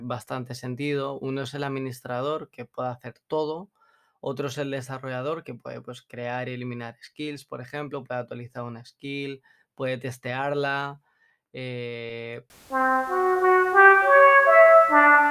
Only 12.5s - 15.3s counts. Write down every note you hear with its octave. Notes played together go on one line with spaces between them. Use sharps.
C4
F#4
F#4
G4
C#5
E5
D4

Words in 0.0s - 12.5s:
bastante sentido. Uno es el administrador, que puede hacer todo. Otro es el desarrollador que puede pues, crear y eliminar skills, por ejemplo, puede actualizar una skill, puede testearla, eh,